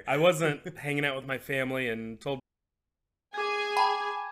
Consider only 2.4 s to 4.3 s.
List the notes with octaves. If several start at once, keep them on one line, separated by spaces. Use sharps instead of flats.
G#4 G#5 D6 G#6
G5 A5 B5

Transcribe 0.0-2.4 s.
I wasn't hanging out with my family and told